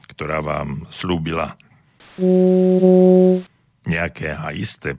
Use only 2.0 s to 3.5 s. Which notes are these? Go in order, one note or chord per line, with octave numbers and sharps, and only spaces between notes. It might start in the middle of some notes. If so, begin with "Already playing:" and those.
F#3
F#3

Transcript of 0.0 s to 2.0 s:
ktorá vám slúbila